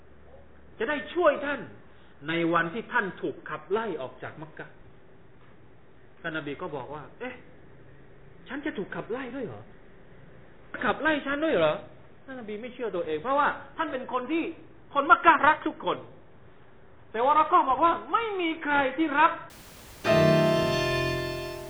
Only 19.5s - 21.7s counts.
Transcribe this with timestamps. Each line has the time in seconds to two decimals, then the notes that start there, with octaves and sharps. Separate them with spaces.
20.05 F#2 D#3 A3 F4 G4 D#5 E5 A5
20.53 F1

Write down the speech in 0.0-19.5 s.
จะได้ช่วยท่านในวันที่ท่านถูกขับไล่ออกจากมักกะท่านนบีก็บอกว่า เอ๊ะฉันจะถูกขับไล่ด้วยเหรอขับไล่ฉันด้วยเหรอท่านนบีไม่เชื่อตัวเอง เพราะว่าท่านเป็นคนที่คนมักกะรักทุกคนแต่ว่าเราก็บอกว่าไม่มีใครที่รับ